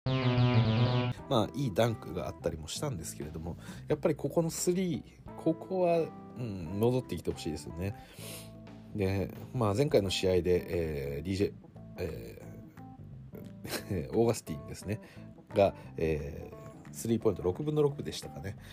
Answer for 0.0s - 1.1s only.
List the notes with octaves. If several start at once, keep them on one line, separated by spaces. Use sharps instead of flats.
C3
B2
B2
A2
A2
B2
C3
B2